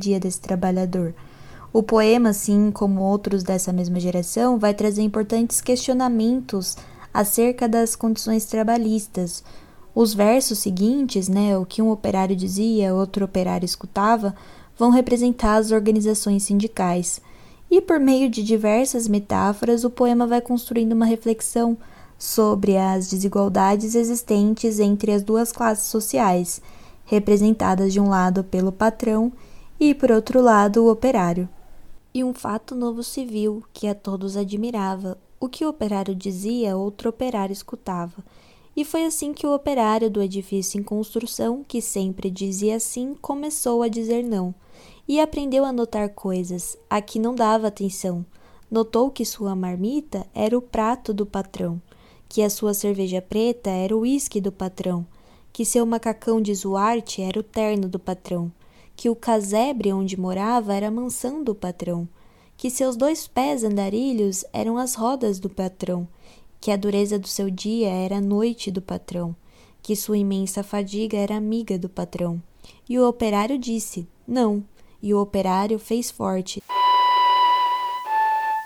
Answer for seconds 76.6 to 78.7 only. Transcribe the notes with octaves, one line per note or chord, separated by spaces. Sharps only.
B5
A5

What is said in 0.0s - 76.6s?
dia desse trabalhador. O poema, assim como outros dessa mesma geração, vai trazer importantes questionamentos acerca das condições trabalhistas. Os versos seguintes, né, o que um operário dizia, outro operário escutava, vão representar as organizações sindicais. E por meio de diversas metáforas, o poema vai construindo uma reflexão sobre as desigualdades existentes entre as duas classes sociais, representadas de um lado pelo patrão e por outro lado o operário. E um fato novo viu que a todos admirava, o que o operário dizia, outro operário escutava. E foi assim que o operário do edifício em construção, que sempre dizia sim, começou a dizer não. E aprendeu a notar coisas a que não dava atenção. Notou que sua marmita era o prato do patrão, que a sua cerveja preta era o uísque do patrão, que seu macacão de zuarte era o terno do patrão, que o casebre onde morava era a mansão do patrão que seus dois pés andarilhos eram as rodas do patrão, que a dureza do seu dia era a noite do patrão, que sua imensa fadiga era amiga do patrão. E o operário disse: Não, e o operário fez forte